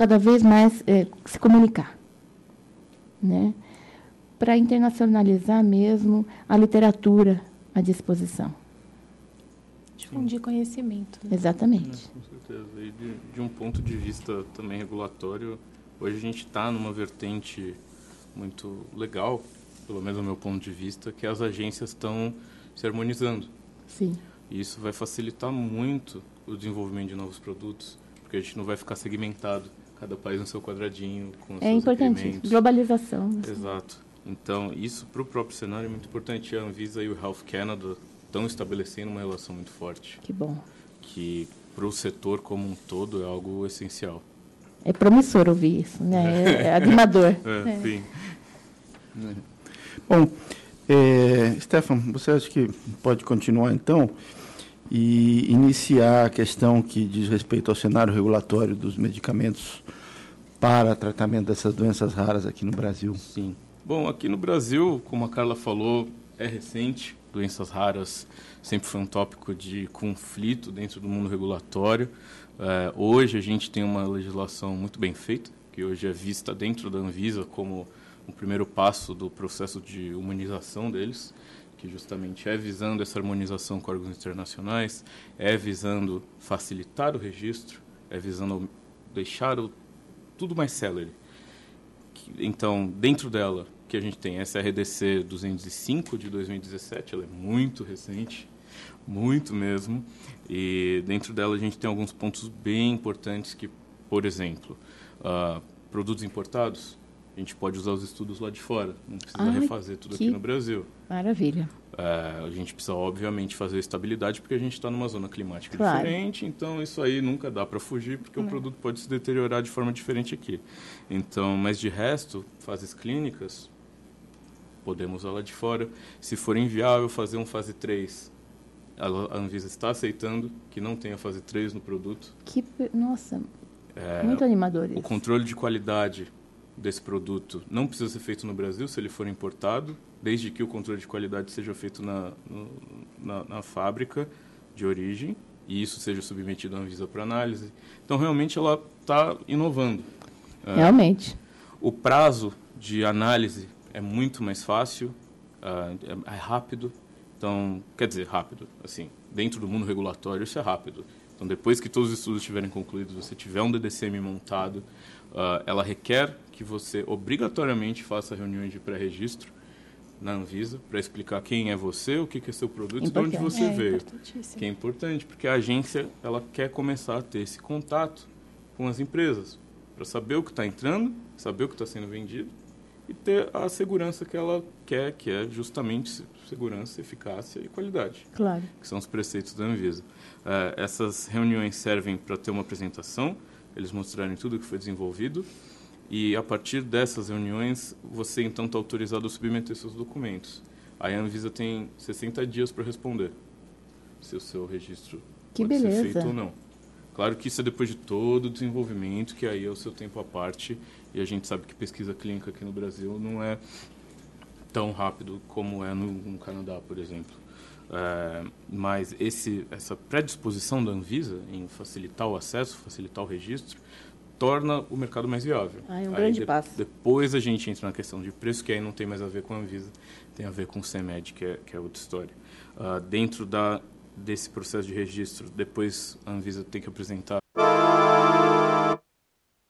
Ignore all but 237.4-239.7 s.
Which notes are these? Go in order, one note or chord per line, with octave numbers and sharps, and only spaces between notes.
D#3 G#3 E4 F4 A4 D6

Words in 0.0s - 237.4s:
cada vez mais é, se comunicar, né? Para internacionalizar mesmo a literatura à disposição. Difundir conhecimento. Né? Exatamente. É, com certeza. E de, de um ponto de vista também regulatório, Hoje a gente está numa vertente muito legal, pelo menos do meu ponto de vista, que as agências estão se harmonizando. Sim. E isso vai facilitar muito o desenvolvimento de novos produtos, porque a gente não vai ficar segmentado, cada país no seu quadradinho, com os É importante, globalização. Assim. Exato. Então, isso para o próprio cenário é muito importante. A Anvisa e o Health Canada estão estabelecendo uma relação muito forte. Que bom. Que para o setor como um todo é algo essencial. É promissor ouvir isso, né? É, é animador. é, é. Sim. Bom, é, Stefan, você acha que pode continuar então e iniciar a questão que diz respeito ao cenário regulatório dos medicamentos para tratamento dessas doenças raras aqui no Brasil? Sim. Bom, aqui no Brasil, como a Carla falou, é recente. Doenças raras sempre foi um tópico de conflito dentro do mundo regulatório. É, hoje a gente tem uma legislação muito bem feita, que hoje é vista dentro da Anvisa como um primeiro passo do processo de humanização deles, que justamente é visando essa harmonização com órgãos internacionais, é visando facilitar o registro, é visando deixar o, tudo mais célere. Então, dentro dela, que a gente tem essa RDC 205 de 2017, ela é muito recente, muito mesmo. E dentro dela a gente tem alguns pontos bem importantes que, por exemplo, uh, produtos importados, a gente pode usar os estudos lá de fora, não precisa Ai, refazer tudo aqui no Brasil. Maravilha. Uh, a gente precisa, obviamente, fazer estabilidade porque a gente está numa zona climática claro. diferente, então isso aí nunca dá para fugir porque não. o produto pode se deteriorar de forma diferente aqui. Então, mas de resto, fases clínicas, podemos usar lá de fora. Se for inviável fazer um fase 3 a Anvisa está aceitando que não tenha fase 3 no produto. Que, nossa, é, muito animador isso. O controle de qualidade desse produto não precisa ser feito no Brasil se ele for importado, desde que o controle de qualidade seja feito na, no, na, na fábrica de origem e isso seja submetido à Anvisa para análise. Então, realmente, ela está inovando. É, realmente. o prazo de análise é muito mais fácil, uh, é, é rápido, então, quer dizer, rápido, assim, dentro do mundo regulatório isso é rápido. Então, depois que todos os estudos estiverem concluídos, você tiver um DDCM montado, uh, ela requer que você obrigatoriamente faça reuniões de pré-registro na Anvisa para explicar quem é você, o que, que é seu produto e de onde você é, veio. Que é importante, porque a agência ela quer começar a ter esse contato com as empresas para saber o que está entrando, saber o que está sendo vendido e ter a segurança que ela quer, que é justamente segurança, eficácia e qualidade. Claro. Que são os preceitos da Anvisa. Uh, essas reuniões servem para ter uma apresentação, eles mostrarem tudo o que foi desenvolvido e a partir dessas reuniões, você então está autorizado a submeter seus documentos. Aí a Anvisa tem 60 dias para responder se o seu registro que pode beleza. ser feito ou não. Claro que isso é depois de todo o desenvolvimento, que aí é o seu tempo à parte, e a gente sabe que pesquisa clínica aqui no Brasil não é tão rápido como é no, no Canadá, por exemplo. É, mas esse, essa predisposição da Anvisa em facilitar o acesso, facilitar o registro, torna o mercado mais viável. Ah, é um aí grande de, passo. Depois a gente entra na questão de preço, que aí não tem mais a ver com a Anvisa, tem a ver com o CEMED, que é, que é outra história. Uh, dentro da, desse processo de registro, depois a Anvisa tem que apresentar